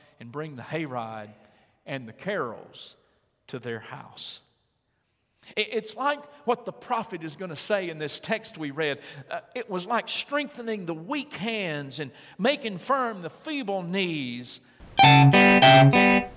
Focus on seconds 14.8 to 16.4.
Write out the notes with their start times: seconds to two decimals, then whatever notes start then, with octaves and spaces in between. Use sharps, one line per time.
14.99 G5
15.03 C#3 F#5 A5
15.33 G3 B3
15.62 C#3 E5 G5
15.93 G3 B3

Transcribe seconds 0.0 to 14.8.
and bring the hayride and the carols to their house. It's like what the prophet is going to say in this text we read. Uh, it was like strengthening the weak hands and making firm the feeble knees